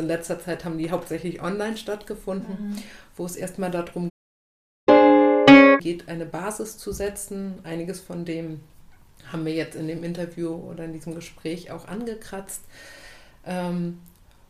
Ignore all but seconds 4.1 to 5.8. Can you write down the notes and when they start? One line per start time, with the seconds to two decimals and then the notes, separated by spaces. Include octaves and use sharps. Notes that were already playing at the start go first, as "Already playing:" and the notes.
4.88 D4 G#4 C5
5.48 C#4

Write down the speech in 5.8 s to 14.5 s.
geht, eine Basis zu setzen. Einiges von dem haben wir jetzt in dem Interview oder in diesem Gespräch auch angekratzt. Ähm,